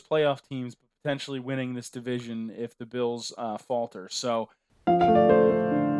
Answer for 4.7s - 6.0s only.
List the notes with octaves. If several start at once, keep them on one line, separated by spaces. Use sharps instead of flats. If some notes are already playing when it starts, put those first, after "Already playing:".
F3 F5
F5
A3
D5
A3 C5
A3
D3